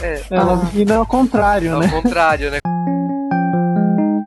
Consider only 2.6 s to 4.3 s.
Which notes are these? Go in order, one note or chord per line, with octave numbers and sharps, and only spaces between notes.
F3 G#5
C#4
C#4
F3 G5
F3
G#3
D#4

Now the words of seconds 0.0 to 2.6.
é, É, ela vira ao contrário, ao né? contrário, né?